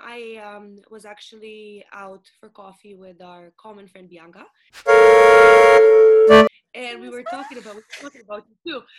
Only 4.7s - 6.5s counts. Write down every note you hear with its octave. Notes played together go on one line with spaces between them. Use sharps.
A4 A#4 C#5 F5
A3 D5